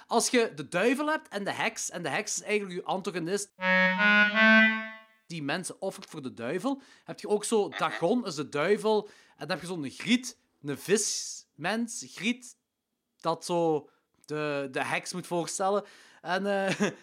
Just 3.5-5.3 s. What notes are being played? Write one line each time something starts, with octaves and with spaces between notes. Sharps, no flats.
F#3
G#3
A3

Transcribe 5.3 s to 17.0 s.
die mensen offert voor de duivel, heb je ook zo Dagon is de duivel, en dan heb je zo'n griet, een vismens, griet, dat zo de, de heks moet voorstellen. En eh,